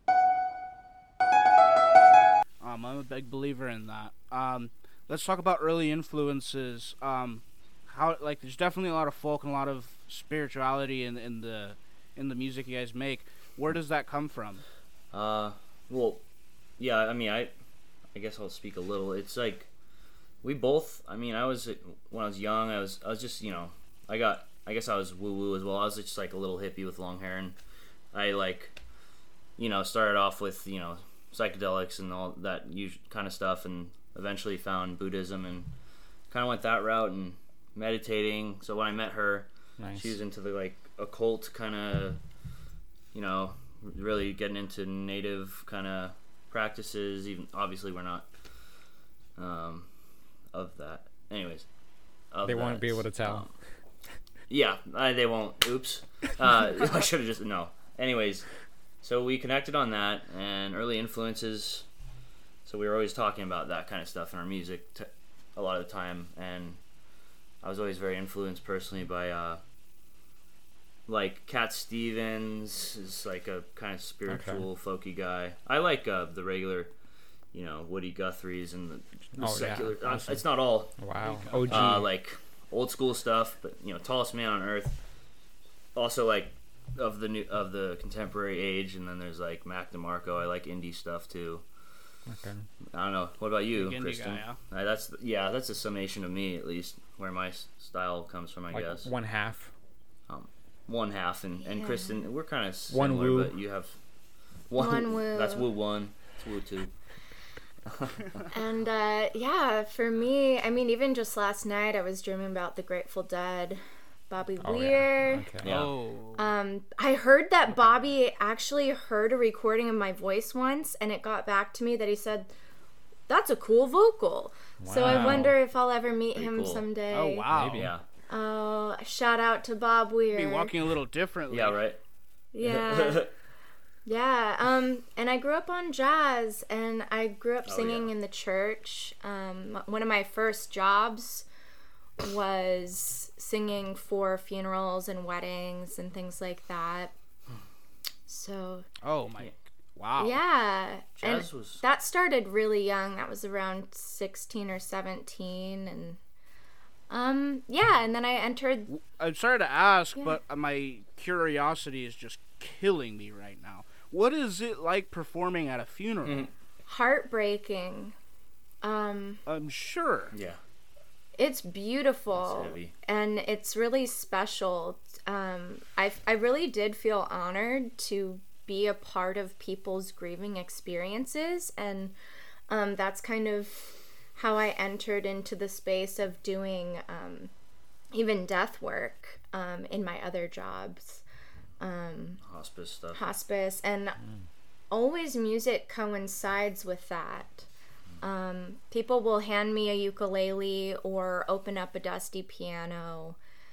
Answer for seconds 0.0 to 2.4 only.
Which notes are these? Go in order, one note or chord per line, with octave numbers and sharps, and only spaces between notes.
F#5
F#5
G#5
F#5
E5
E5
F#5
G#5